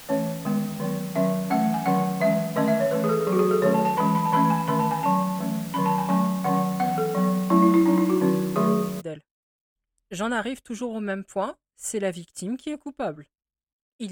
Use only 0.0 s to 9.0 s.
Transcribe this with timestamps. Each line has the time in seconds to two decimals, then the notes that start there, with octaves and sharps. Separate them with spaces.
0.09 E3 A3 C#4 C#5
0.45 D#3 G#3 B3
0.80 D#3 F#3 B3
1.15 D#3 F#3 C#4 E5
1.50 E3 A3 C#4 F#5
1.74 G#5
1.86 D#3 F#3 C#4 F#5
2.21 E3 G#3 C#4 E5
2.56 D#3 A3 C#4 D#5
2.68 E5
2.80 C#5
2.91 E3 A3 C#4 B4
3.04 G#4
3.09 A4
3.27 F#3 G#4
3.31 B3 F#4
3.39 G#4
3.51 A4
3.62 D#3 F#3 A3 C#4 C#5
3.74 A5
3.85 A5
3.97 E3 G#3 C#4 B5
4.15 B5
4.25 A5
4.32 E3 A3 C#4 B5
4.50 G#5
4.68 D#3 A3 C#4 B5
4.79 A5
4.91 G#5
5.03 F#3 C#4 A5
5.39 E3 A3 C#4
5.74 D#3 F#3 C#4 B5
5.86 A5
5.98 G#5
6.09 F#3 A3 C#4 G#5
6.44 D#3 F#3 C#4 F#5
6.80 E3 B3 F#5
6.98 A4
7.15 F#3 B3
7.50 F#3 A3 C#4 E4
7.62 E4
7.74 E4
7.86 F#3 C#4 D#4
7.98 E4
8.10 F#4
8.21 D#3 F#3 C#4
8.56 D#3 F#3 A3 G#4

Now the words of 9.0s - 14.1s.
d'elle. J'en arrive toujours au même point, c'est la victime qui est coupable. Il